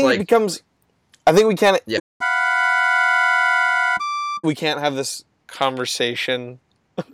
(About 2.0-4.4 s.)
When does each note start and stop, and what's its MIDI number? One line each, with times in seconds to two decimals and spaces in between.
2.21 3.96 77
2.21 3.96 78
2.21 3.96 83
4.00 4.37 86